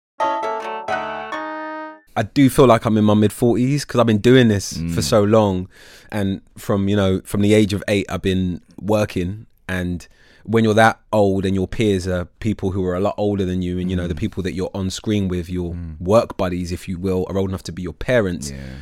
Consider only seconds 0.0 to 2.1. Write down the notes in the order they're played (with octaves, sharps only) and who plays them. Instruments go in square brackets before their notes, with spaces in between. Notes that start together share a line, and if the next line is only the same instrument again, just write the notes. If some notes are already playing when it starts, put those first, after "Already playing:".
[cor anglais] C#4 [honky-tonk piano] E4 C#5 E5 [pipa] D#5 [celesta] A5
[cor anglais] A#3 [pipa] C#4 E5 [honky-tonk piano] A4
[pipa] D3 F3 F#3 [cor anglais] A3
[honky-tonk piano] D2 F#5 F#6 [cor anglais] A3 [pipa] D#4 D#5 E5
[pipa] G#3 C#6 [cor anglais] D#4 [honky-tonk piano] A6